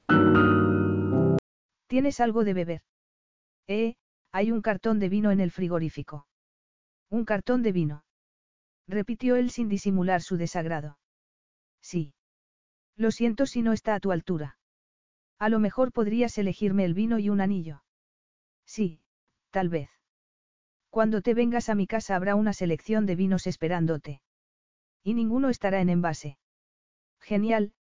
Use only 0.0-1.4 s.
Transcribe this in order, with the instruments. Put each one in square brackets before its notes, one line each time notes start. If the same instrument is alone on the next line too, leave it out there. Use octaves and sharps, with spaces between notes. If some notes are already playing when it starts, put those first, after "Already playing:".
[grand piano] G2 D#3 F#3 A#3 D#4 E6 F#6
D#6 F6
C3 E3 G3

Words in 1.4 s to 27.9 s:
¿Tienes algo de beber? Eh, hay un cartón de vino en el frigorífico. Un cartón de vino. Repitió él sin disimular su desagrado. Sí. Lo siento si no está a tu altura. A lo mejor podrías elegirme el vino y un anillo. Sí, tal vez. Cuando te vengas a mi casa habrá una selección de vinos esperándote. Y ninguno estará en envase. Genial,